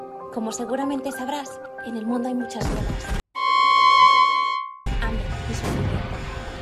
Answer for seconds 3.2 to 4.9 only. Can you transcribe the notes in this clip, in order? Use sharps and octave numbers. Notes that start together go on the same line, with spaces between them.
C6 C#6